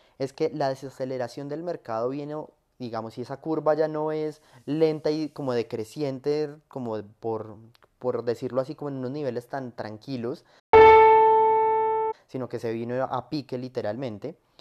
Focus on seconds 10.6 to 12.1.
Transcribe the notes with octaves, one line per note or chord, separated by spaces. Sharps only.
A4